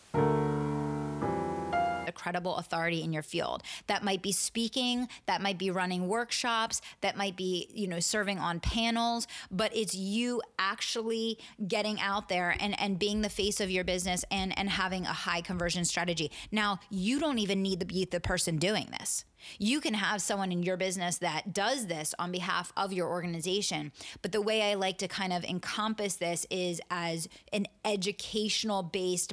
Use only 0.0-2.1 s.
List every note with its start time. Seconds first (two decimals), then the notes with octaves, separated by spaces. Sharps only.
0.14 D2 D3 A3 A#4
1.21 F2 E3 G3
1.73 F5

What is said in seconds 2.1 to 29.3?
a credible authority in your field. That might be speaking, that might be running workshops, that might be, you know, serving on panels, but it's you actually getting out there and and being the face of your business and and having a high conversion strategy. Now, you don't even need to be the person doing this. You can have someone in your business that does this on behalf of your organization. But the way I like to kind of encompass this is as an educational based